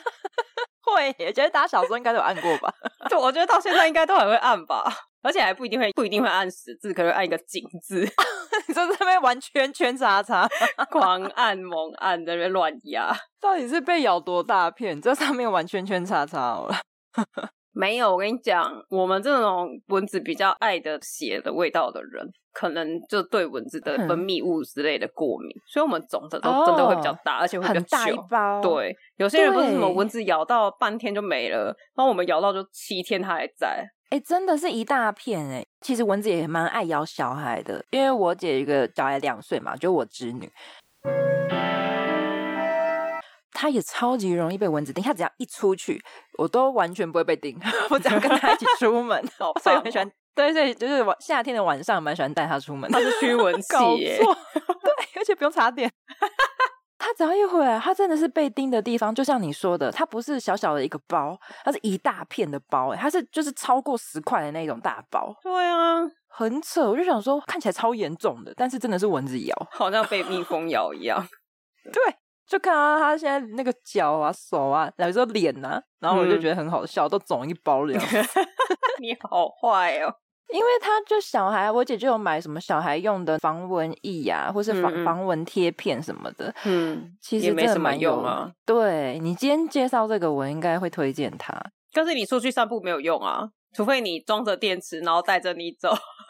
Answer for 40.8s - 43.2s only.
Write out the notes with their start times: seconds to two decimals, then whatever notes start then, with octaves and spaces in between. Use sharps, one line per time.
41.05 C#3 E3 B3 C#5
41.51 F3 G3 C4 E4 G4 A4 F6
42.07 D#4
42.55 C#4 E5 G5 A#5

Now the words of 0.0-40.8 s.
会，我觉得大家小时候应该都有按过吧？对，我觉得到现在应该都还会按吧，而且还不一定会，不一定会按十字，可能会按一个井字，你在这边玩圈圈叉叉，狂按猛按，在那边乱压，到底是被咬多大片？在上面玩圈圈叉叉好了。没有，我跟你讲，我们这种蚊子比较爱的血的味道的人，可能就对蚊子的分泌物之类的过敏，嗯、所以我们肿的都真的会比较大，哦、而且会比较大一包。对，有些人不是什么蚊子咬到半天就没了，然后我们咬到就七天它还在。哎，真的是一大片哎。其实蚊子也蛮爱咬小孩的，因为我姐一个小孩两岁嘛，就我侄女。